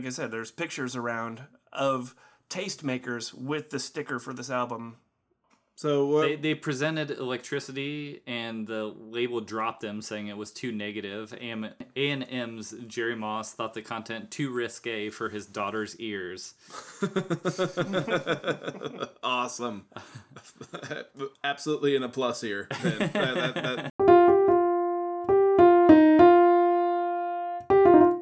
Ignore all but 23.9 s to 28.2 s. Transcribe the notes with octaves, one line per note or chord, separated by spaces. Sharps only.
G4
F4
G4
F4
G4
F4
D#4
F4
G4
F4
D#4
F4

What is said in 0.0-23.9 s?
I said, there's pictures around of tastemakers with the sticker for this album. So? They, they presented electricity, and the label dropped them, saying it was too negative. A and M's Jerry Moss thought the content too risque for his daughter's ears. awesome. Absolutely in a plus here. That, that, that,